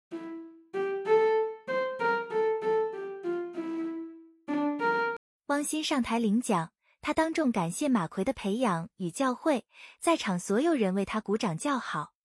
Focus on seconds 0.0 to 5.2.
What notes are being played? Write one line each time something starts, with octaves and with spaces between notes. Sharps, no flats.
E4
G4
A4
C5
A#4
A4
A4
G4
F4
E4
D4
A#4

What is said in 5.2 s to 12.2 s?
汪鑫上台领奖，他当众感谢马奎的培养与教诲，在场所有人为他鼓掌叫好。